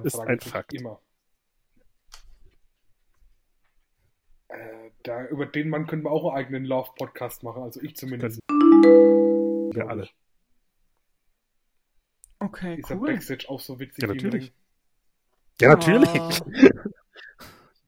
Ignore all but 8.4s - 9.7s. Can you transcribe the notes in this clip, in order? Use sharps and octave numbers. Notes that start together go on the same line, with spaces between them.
D4
E4
G#3
B4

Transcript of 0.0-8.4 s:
Das ist ein Fakt. Immer. Äh, da, über den Mann können wir auch einen eigenen Love-Podcast machen, also ich zumindest.